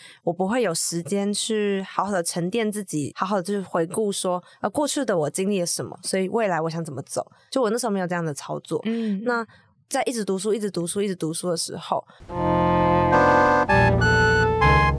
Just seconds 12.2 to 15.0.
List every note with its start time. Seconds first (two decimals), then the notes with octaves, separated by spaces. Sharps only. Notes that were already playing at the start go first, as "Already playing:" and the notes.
12.34 F1 F3 D#4
13.12 B3 D4 C5
13.69 A#1 E2 G3 G#5 A5
14.01 A4 F#6
14.61 C#2 D#3 G#5 C6